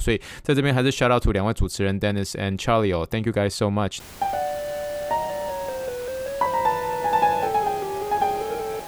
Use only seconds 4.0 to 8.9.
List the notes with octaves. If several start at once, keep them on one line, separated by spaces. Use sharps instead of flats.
G5
D5 F#5
D#5 A#5
D5
C#5
C5
B4
C5
C#5
C5 B5
A#5
B4 A5
G#5
A5
G#5
A4 G5
G#5
G#4 G5
G4
G#4
G#5
G#4 G5
A4
A#4
A4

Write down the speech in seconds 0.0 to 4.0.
所以在这边还是 shout out to 两位主持人 Dennis and Charlie 哦，Thank you guys so much。